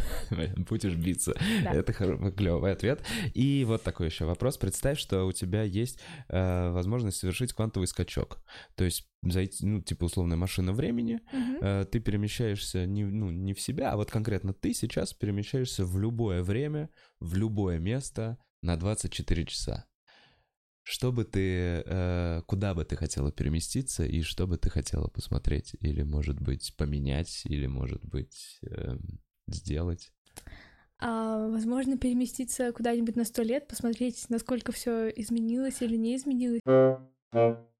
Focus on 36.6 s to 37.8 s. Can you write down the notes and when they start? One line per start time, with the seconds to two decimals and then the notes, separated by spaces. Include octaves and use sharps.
36.67 C3
37.35 A#2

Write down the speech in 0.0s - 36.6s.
Будешь биться. Да. Это клевый ответ. И вот такой еще вопрос. Представь, что у тебя есть э, возможность совершить квантовый скачок. То есть зайти, ну, типа условная машина времени, угу. э, ты перемещаешься не, ну, не в себя, а вот конкретно ты сейчас перемещаешься в любое время, в любое место на 24 часа. Что бы ты, э, куда бы ты хотела переместиться и что бы ты хотела посмотреть? Или, может быть, поменять, или, может быть, э, сделать? А, возможно, переместиться куда-нибудь на сто лет, посмотреть, насколько все изменилось или не изменилось.